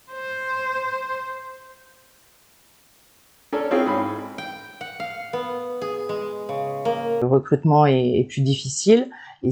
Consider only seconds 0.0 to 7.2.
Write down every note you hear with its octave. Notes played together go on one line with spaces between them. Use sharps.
C5
C#4 D4 A4 A#4 C#5 D5
C4 C#4 E4 F4 G#4
G#2 B5
G5
F#5
F5
B3
G#4
G#3
C#3
A#3